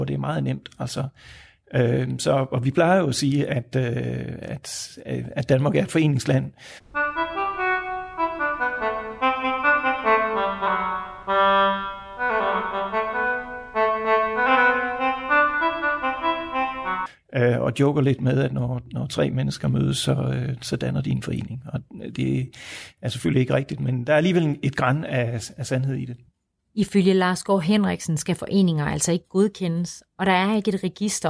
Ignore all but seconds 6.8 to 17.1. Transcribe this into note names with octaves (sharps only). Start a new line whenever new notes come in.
D4
E4
G4
F#4
E4
D4
B3
A3
C4
C4
D4
C4
A3
G3
G3
F#3
G3
B3
A3
G3
F#3
G3
A3
B3
A3
A3
B3
C4
B3
C4
D4
E4
D4
C4
E4
C4
F#3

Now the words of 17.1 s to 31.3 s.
øh, og joker lidt med, at når, når tre mennesker mødes, så, øh, så danner de en forening. Og det er selvfølgelig ikke rigtigt, men der er alligevel et græn af, af sandhed i det. Ifølge Lars Gård Henriksen skal foreninger altså ikke godkendes, og der er ikke et register